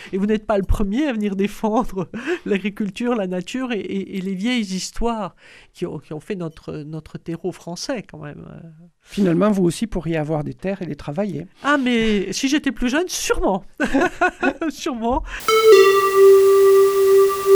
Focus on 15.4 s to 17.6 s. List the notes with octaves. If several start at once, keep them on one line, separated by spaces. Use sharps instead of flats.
A4
G4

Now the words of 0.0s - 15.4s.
Et vous n'êtes pas le premier à venir défendre l'agriculture, la nature et, et- et les vieilles histoires qui ont, qui ont fait notre, notre terreau français quand même. Finalement, vous aussi pourriez avoir des terres et les travailler. Ah, mais si j'étais plus jeune, sûrement. sûrement.